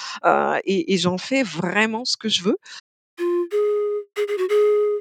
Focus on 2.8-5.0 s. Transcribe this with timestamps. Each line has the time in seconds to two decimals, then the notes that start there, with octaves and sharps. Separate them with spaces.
3.18 F4
3.52 G#4
4.17 G#4
4.28 G#4
4.38 F#4
4.49 G#4